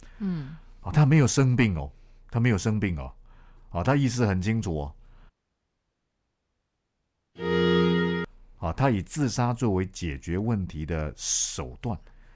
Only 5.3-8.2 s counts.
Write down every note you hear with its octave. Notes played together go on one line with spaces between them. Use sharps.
F2 G#4 A#4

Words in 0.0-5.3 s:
嗯，哦，他没有生病哦，他没有生病哦，哦，他意识很清楚哦，